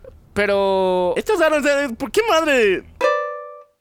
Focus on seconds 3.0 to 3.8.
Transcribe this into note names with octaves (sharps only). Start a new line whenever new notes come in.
B4 C5 D5